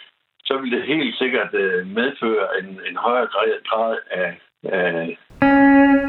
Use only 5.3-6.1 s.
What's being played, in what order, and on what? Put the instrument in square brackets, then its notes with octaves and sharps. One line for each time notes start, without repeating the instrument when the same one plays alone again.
[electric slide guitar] C#4